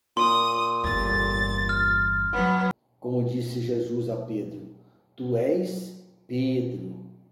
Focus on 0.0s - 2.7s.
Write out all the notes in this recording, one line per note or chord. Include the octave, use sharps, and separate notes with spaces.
A#2 C6 D#6
G1 E2 A6
F6
F#3 B3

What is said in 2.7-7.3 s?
Como disse Jesus a Pedro: Tu és Pedro,